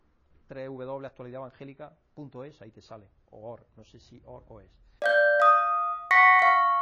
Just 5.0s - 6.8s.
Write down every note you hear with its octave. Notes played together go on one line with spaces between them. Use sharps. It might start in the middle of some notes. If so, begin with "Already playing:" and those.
D5 F5 G6
F5 D#6
F#5 C#6 A#6 B6 C#7
F5 C#6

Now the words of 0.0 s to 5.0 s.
www.actualidadevangélica.es, ahí te sale, o or, no sé si or o es.